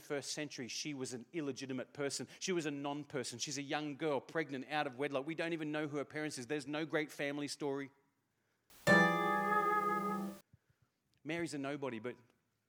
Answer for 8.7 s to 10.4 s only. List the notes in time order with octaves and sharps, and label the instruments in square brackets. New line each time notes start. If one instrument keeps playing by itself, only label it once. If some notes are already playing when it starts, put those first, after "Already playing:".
[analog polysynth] E3 F3 G3 [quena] G#4 [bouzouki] D5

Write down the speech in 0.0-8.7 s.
first century, she was an illegitimate person. She was a non person. She's a young girl, pregnant, out of wedlock. We don't even know who her parents is. There's no great family story.